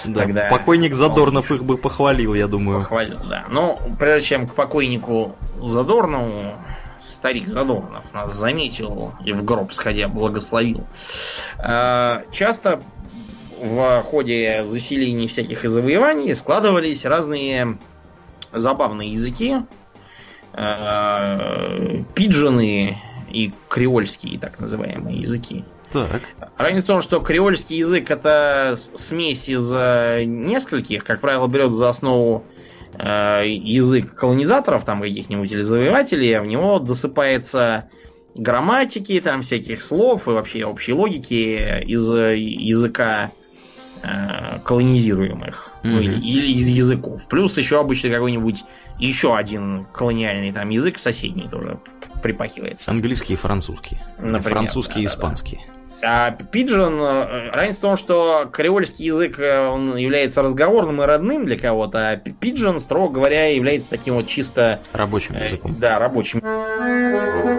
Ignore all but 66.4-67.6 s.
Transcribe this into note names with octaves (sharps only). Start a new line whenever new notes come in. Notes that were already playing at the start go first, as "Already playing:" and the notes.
A3
B3
G#3
F2
B3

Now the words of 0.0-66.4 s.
да, тогда. Покойник Задорнов их бы похвалил, я думаю. Похвалил, да. Но прежде чем к покойнику Задорнову, старик Задорнов нас заметил и в гроб сходя благословил. Э, часто в ходе заселений всяких и завоеваний складывались разные забавные языки, э, пиджины и креольские так называемые языки. Так. Разница в том, что креольский язык это смесь из э, нескольких, как правило, берет за основу э, язык колонизаторов, там каких-нибудь или завоевателей, а в него досыпается грамматики, там всяких слов и вообще общей логики из языка колонизируемых mm-hmm. или, или из языков. Плюс еще обычно какой-нибудь еще один колониальный там язык соседний тоже припахивается. Английский и французский. Например, французский да, и испанский. Да, да. А пиджин, э, разница в том, что креольский язык э, он является разговорным и родным для кого-то, а пиджин, строго говоря, является таким вот чисто... Рабочим э, языком. Да, рабочим